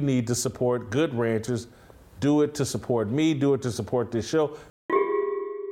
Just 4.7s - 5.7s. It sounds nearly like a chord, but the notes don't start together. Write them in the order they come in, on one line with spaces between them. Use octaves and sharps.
F4 G4 G#4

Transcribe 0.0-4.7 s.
need to support Good Ranchers. Do it to support me, do it to support this show,